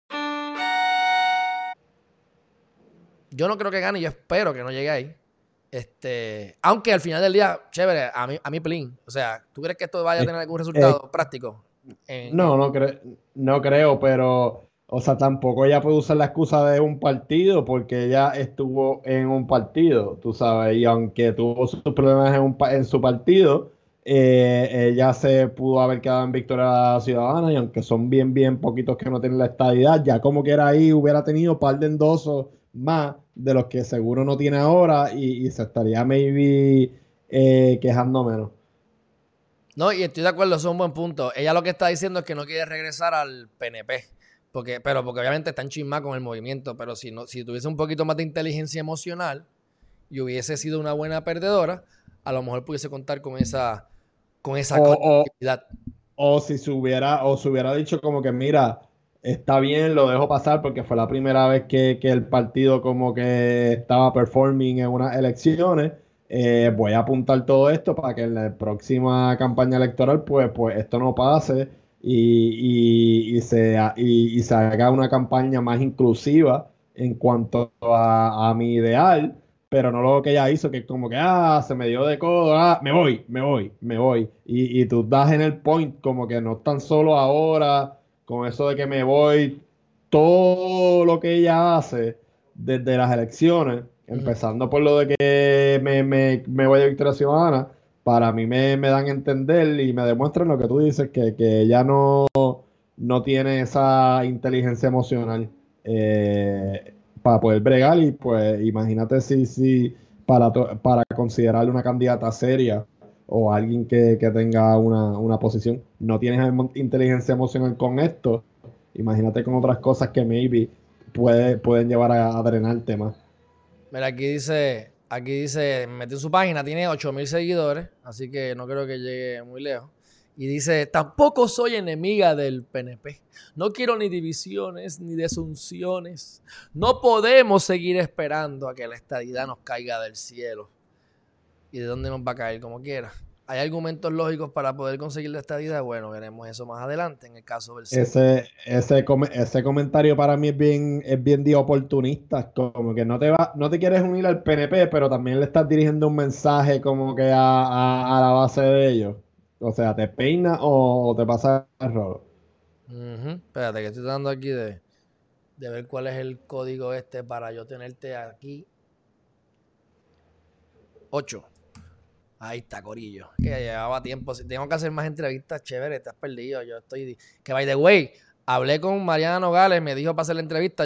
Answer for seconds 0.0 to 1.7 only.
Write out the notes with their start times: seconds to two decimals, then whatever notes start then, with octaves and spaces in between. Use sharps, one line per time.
0.11 D4
0.57 F#5 A#5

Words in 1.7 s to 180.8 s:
yo no creo que gane, yo espero que no llegue ahí. Este, aunque al final del día, chévere, a mí, a mí plin. O sea, ¿tú crees que esto vaya a tener algún resultado eh, práctico? no, no, no creo, pero o sea, tampoco ella puede usar la excusa de un partido porque ella estuvo en un partido, tú sabes, y aunque tuvo sus problemas en, un, en su partido, eh, ella se pudo haber quedado en Victoria Ciudadana y aunque son bien, bien poquitos que no tienen la estabilidad, ya como que era ahí hubiera tenido un par de endosos más de los que seguro no tiene ahora y, se estaría maybe eh, quejando menos. No, y estoy de acuerdo, eso es un buen punto. Ella lo que está diciendo es que no quiere regresar al PNP. Porque, pero porque obviamente está en chisma con el movimiento, pero si, no, si tuviese un poquito más de inteligencia emocional y hubiese sido una buena perdedora, a lo mejor pudiese contar con esa, con esa o, o si se hubiera, o se hubiera dicho como que, mira, está bien, lo dejo pasar porque fue la primera vez que, el partido como que estaba performing en unas elecciones. Eh, voy a apuntar todo esto para que en la próxima campaña electoral pues, pues esto no pase y, se, y, se haga una campaña más inclusiva en cuanto a, mi ideal, pero no lo que ella hizo, que es como que, ah, se me dio de codo, ah, me voy, me voy, me voy. Y, y tú das en el point como que no tan solo ahora con eso de que me voy, todo lo que ella hace desde las elecciones, empezando por lo de que me, me, voy de Victoria Ciudadana, para mí me, dan a entender y me demuestran lo que tú dices, que, ella no, no tiene esa inteligencia emocional eh, para poder bregar y pues imagínate si, si para, para considerarle una candidata seria o alguien que, tenga una, posición, no tienes inteligencia emocional con esto, imagínate con otras cosas que maybe puede, pueden llevar a, drenar el tema. Mira, aquí dice, aquí dice, metí en su página, tiene 8000 seguidores, así que no creo que llegue muy lejos. Y dice, tampoco soy enemiga del PNP. No quiero ni divisiones ni desunciones. No podemos seguir esperando a que la estadidad nos caiga del cielo y de dónde nos va a caer como quiera. ¿Hay argumentos lógicos para poder conseguir la estadía? Bueno, veremos eso más adelante en el caso del ese, ese, ese comentario para mí es bien, es bien de oportunista, como que no te va, no te quieres unir al PNP, pero también le estás dirigiendo un mensaje como que a, la base de ellos. O sea, ¿te peina o, te pasa el rolo? Espérate, que estoy tratando aquí de, de ver cuál es el código este para yo tenerte aquí. 8. Ahí está, Corillo. Que llevaba tiempo. Tengo que hacer más entrevistas, chévere, estás perdido. Yo estoy. Que by the way, hablé con Mariana Nogales, me dijo para hacer la entrevista.